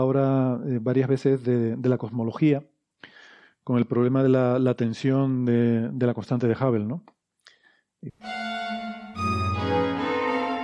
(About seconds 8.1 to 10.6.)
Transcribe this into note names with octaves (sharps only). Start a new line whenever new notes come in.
A3 F5 F#5
F#2 A2 G3 D#6
F3 C#4 D#4 G#4 B4
B3 C4 D#4 A4
F5